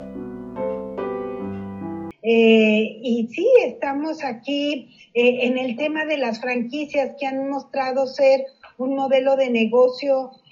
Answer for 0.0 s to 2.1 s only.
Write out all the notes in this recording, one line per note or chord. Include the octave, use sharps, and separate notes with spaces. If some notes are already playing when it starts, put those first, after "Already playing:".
Already playing: C2 B4 D5
B2
C2 A4 C5
B2 G4 B4
G2
E3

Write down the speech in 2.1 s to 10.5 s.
Eh, y sí, estamos aquí eh, en el tema de las franquicias que han mostrado ser un modelo de negocio